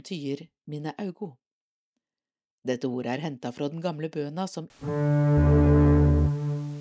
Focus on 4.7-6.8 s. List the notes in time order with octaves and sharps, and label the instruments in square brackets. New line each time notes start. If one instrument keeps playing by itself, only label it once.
[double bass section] D3
[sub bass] D#2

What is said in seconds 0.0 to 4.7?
tyer mine augo. Dette ordet er henta fra den gamle bøna som